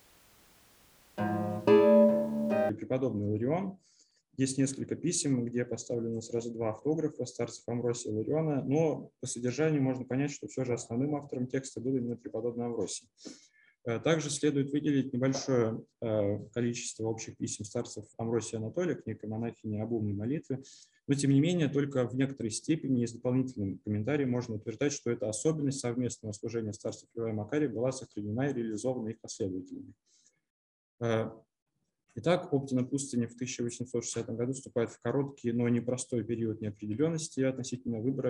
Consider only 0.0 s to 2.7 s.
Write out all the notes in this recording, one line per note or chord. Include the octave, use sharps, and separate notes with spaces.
F2 G#2 F3
A3 E4 G#4 D5 A5
D2
G#2 G4 D#5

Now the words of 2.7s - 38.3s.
и преподобный Иларион, есть несколько писем, где поставлены сразу два автографа старцев Амвросия и Лариона, но по содержанию можно понять, что все же основным автором текста был именно преподобный Амвросий. Э, также следует выделить небольшое э, количество общих писем старцев Амвросия и Анатолия к некой монахине об умной молитве, но тем не менее только в некоторой степени с дополнительным комментарием можно утверждать, что эта особенность совместного служения старцев Льва и Макария была сохранена и реализована их последователями. Э, Итак, Оптина пустыня в 1860 году вступает в короткий, но непростой период неопределенности относительно выбора